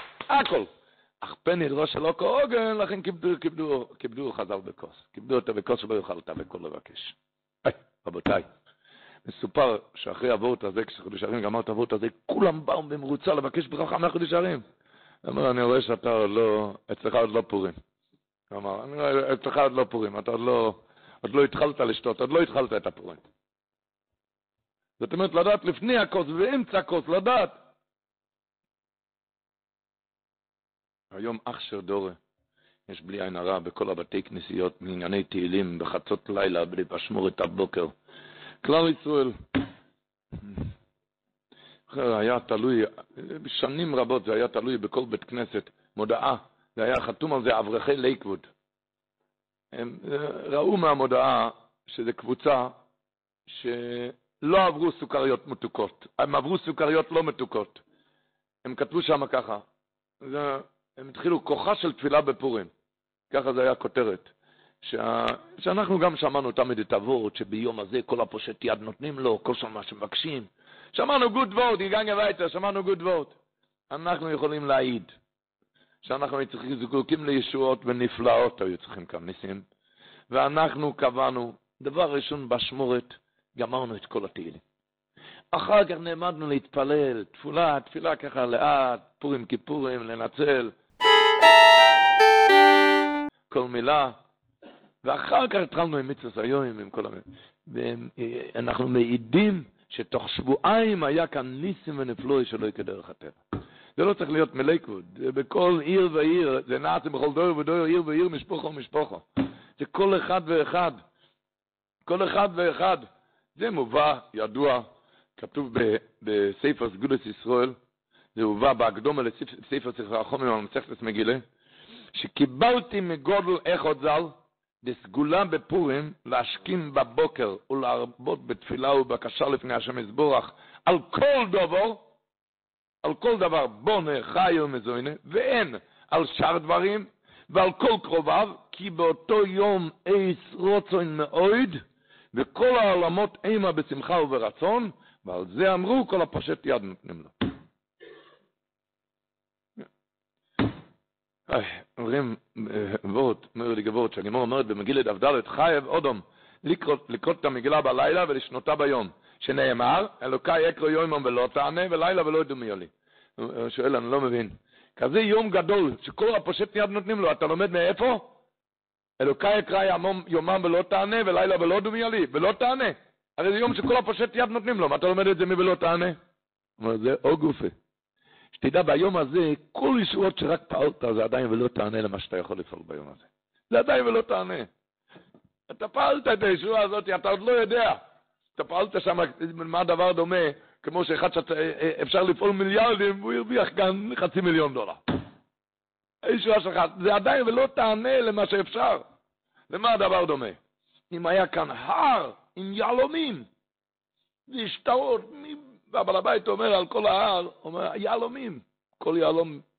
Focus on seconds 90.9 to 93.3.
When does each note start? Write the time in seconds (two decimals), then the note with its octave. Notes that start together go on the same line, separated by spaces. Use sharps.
91.02 G#4 A4 B5
91.42 E5 A5 A#5
91.82 G5
92.20 A4
92.49 D4 G4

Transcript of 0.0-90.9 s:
הכל. אך פן ידרו שלא כהוגן, לכן כיבדו, כיבדו, כיבדו חזר בכוס. כיבדו אותו בכוס שלא יוכל אותה בכל לבקש. רבותיי, מסופר שאחרי הוורט הזה, כשחודש הרים גמר את הוורט הזה, כולם באו במרוצה לבקש ברכה מהחודש הרים. אמר, אני רואה שאתה עוד לא, אצלך עוד לא פורים. אמר, אני רואה, אצלך עוד לא פורים, אתה עוד לא, עוד לא התחלת לשתות, עוד לא התחלת את הפורים. זאת אומרת, לדעת לפני הכוס ואמצע הכוס, לדעת. היום אח של דורה, יש בלי עין הרע בכל הבתי כנסיות, מענייני תהילים, בחצות לילה, בלי פשמורת הבוקר. כלל ישראל. היה תלוי, שנים רבות זה היה תלוי בכל בית כנסת, מודעה, זה היה חתום על זה אברכי לייקווד. הם ראו מהמודעה שזו קבוצה שלא עברו סוכריות מתוקות, הם עברו סוכריות לא מתוקות. הם כתבו שם ככה, הם התחילו כוחה של תפילה בפורים, ככה זה היה כותרת. שה... שאנחנו גם שמענו תמיד את הווארט, שביום הזה כל הפושט יד נותנים לו, כל שם מה שמבקשים. שמענו גוט ווארט, הגענו הביתה, שמענו גוט ווארט. אנחנו יכולים להעיד שאנחנו זקוקים לישועות ונפלאות, היו צריכים כאן ניסים. ואנחנו קבענו, דבר ראשון בשמורת, גמרנו את כל התהילים. אחר כך נעמדנו להתפלל, תפולה, תפילה ככה לאט, פורים כיפורים, לנצל